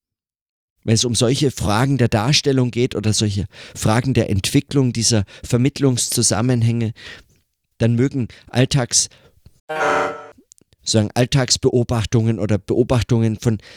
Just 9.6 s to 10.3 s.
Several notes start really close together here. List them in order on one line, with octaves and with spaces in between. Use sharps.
D#3 F#3 A2 D3 F#2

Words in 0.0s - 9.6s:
Wenn es um solche Fragen der Darstellung geht oder solche Fragen der Entwicklung dieser Vermittlungszusammenhänge, dann mögen Alltags